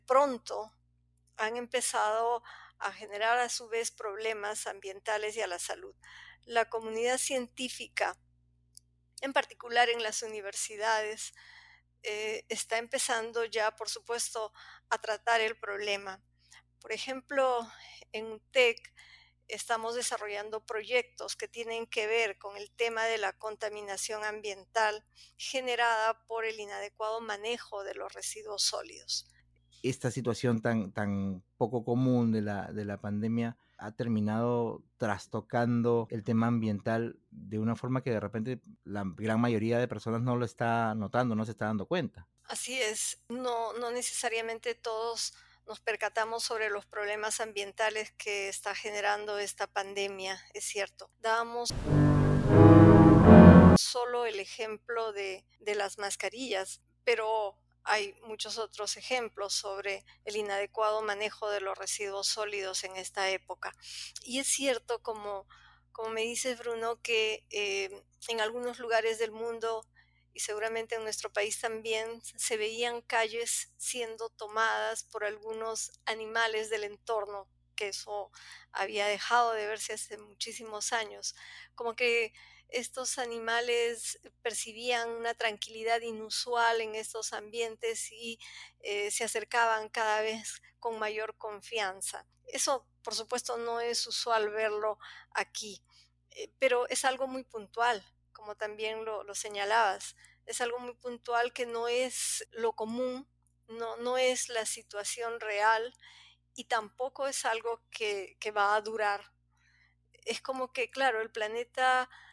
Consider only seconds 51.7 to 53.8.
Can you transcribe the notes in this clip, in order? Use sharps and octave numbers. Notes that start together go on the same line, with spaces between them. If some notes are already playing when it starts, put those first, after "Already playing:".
G1 D3
G#2 C3 E3
F#1 F2 E3 F#3 A3 B3